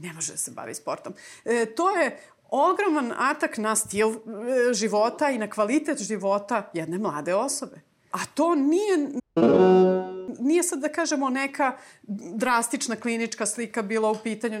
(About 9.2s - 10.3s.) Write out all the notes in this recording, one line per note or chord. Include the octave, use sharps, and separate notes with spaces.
E3
A#2
C#3
F#2
F#3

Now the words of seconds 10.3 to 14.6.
nije sad da kažemo neka drastična klinička slika bila u pitanju